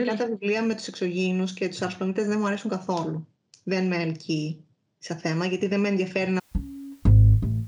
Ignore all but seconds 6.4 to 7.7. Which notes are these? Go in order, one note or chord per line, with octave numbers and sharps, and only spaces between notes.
C#4
G#1
A1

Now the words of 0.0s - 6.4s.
τα βιβλία με τους εξωγήινους και τους αρσπλανήτες δεν μου αρέσουν καθόλου. Δεν με ελκύει σε θέμα, γιατί δεν με ενδιαφέρει να